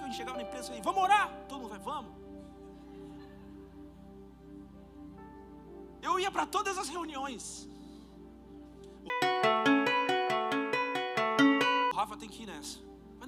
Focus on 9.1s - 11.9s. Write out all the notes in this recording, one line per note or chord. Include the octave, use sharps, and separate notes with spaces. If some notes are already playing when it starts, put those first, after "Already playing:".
Already playing: B4
F#4
A3
C#4
B4
F#4
A3
C#4
B4
F#4
A3
C#4
B4